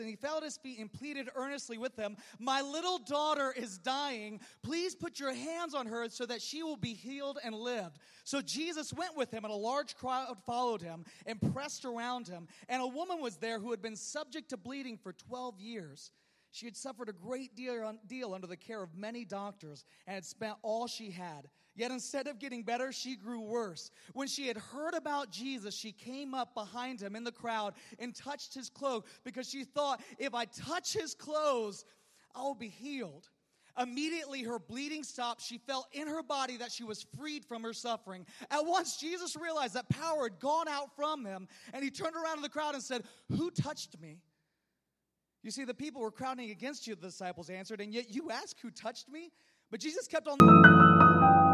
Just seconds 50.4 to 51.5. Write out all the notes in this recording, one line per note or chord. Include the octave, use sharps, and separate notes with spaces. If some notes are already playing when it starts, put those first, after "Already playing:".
Already playing: F#2 E3 A3 D#6
E6
F#6
E6
D#6
G5